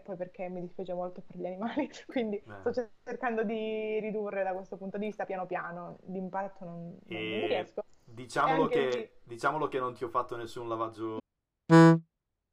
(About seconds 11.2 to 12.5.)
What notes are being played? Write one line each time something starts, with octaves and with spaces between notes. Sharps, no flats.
E3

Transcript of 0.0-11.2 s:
poi perché mi dispiace molto per gli animali, quindi Eh. sto cer- cercando di ridurre da questo punto di vista piano piano, l'impatto non, non- non E riesco. Diciamolo che, lì- diciamolo che non ti ho fatto nessun lavaggio...